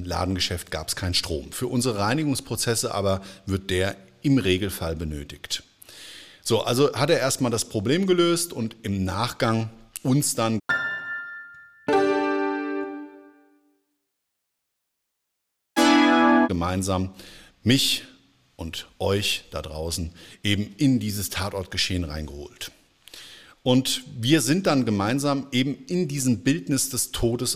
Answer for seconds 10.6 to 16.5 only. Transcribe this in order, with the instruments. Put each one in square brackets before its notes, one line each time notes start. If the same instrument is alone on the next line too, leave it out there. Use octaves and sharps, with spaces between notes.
[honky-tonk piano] F6 A6
[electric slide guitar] D4 [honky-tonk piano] G4 A4
[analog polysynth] B3 D4 E4 G#5